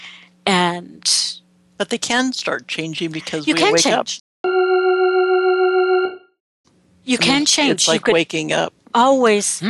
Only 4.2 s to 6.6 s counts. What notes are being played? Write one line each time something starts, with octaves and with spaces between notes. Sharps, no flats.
F#4 F#5 F6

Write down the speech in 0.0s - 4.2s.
And but they can start changing because you we can wake change.